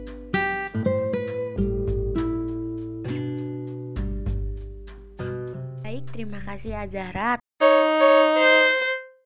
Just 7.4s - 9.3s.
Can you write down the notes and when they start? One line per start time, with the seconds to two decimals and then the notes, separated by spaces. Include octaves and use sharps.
7.61 D#4 C#5
8.00 C#5
8.38 C5